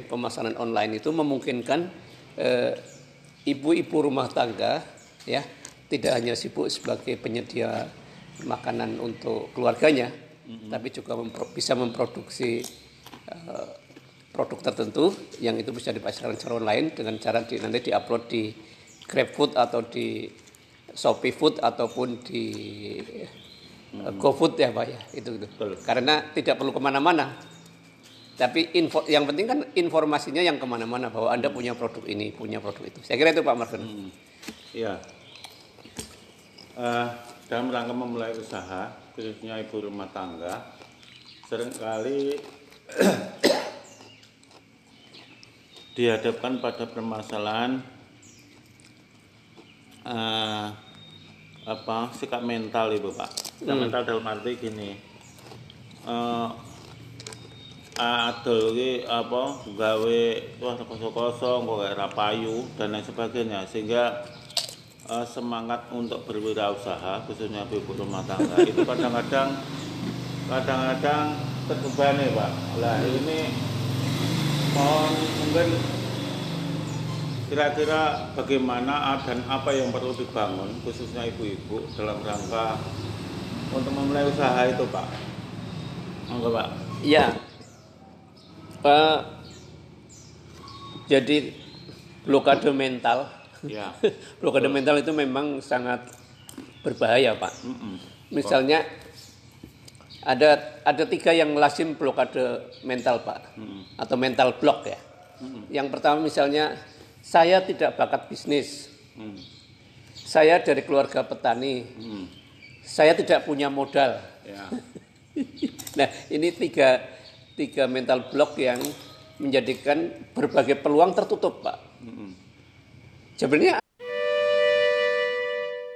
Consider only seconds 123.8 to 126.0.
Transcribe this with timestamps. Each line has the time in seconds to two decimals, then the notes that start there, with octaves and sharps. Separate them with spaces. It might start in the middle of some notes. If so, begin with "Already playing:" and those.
124.05 B4 D5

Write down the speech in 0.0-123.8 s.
pemasaran online itu memungkinkan eh, ibu-ibu eh, rumah tangga ya tidak hanya sibuk sebagai penyedia makanan untuk keluarganya, mm-hmm. tapi juga mempro- bisa memproduksi eh, produk tertentu yang itu bisa dipasarkan secara online dengan cara di, nanti diupload di GrabFood atau di Shopee Food ataupun di hmm. GoFood ya Pak ya itu, itu. karena tidak perlu ke mana-mana tapi info yang penting kan informasinya yang ke mana-mana bahwa anda punya produk ini punya produk itu saya kira itu Pak Marvin hmm. ya uh, dalam rangka memulai usaha khususnya ibu rumah tangga sering kali dihadapkan pada permasalahan uh, apa sikap mental ibu pak. Sikap hmm. mental dalam arti gini. Uh, adol ki apa gawe wah kosong kosong kok kayak rapayu dan lain sebagainya. Sehingga uh, semangat untuk berwirausaha khususnya ibu rumah tangga. Itu kadang-kadang kadang-kadang terbebani pak. Lah ini mohon mungkin Kira-kira bagaimana dan apa yang perlu dibangun khususnya ibu-ibu dalam rangka untuk memulai usaha itu Pak? Monggo Pak. Ya. Eh, jadi blokade mental. Ya. blokade mental itu memang sangat berbahaya, Pak. Mm-mm. Misalnya ada ada tiga yang lazim blokade mental, Pak. Mm-mm. Atau mental block ya. Yang pertama misalnya saya tidak bakat bisnis. Mm. Saya dari keluarga petani. Mm. Saya tidak punya modal. Ya. Nah, ini tiga, tiga mental block yang menjadikan berbagai peluang tertutup, Pak. Mm-mm. Sebenarnya